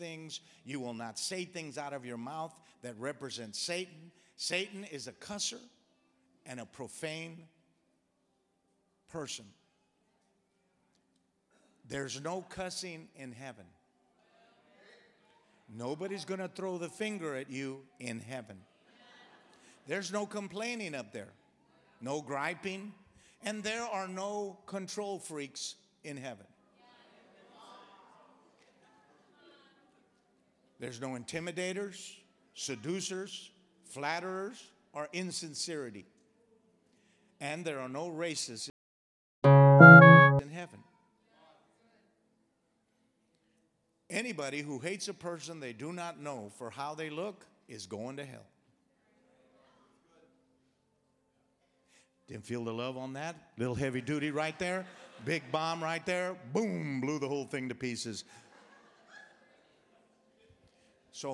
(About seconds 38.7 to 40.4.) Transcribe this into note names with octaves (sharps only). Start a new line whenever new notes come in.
C#3
E3 F5
C#5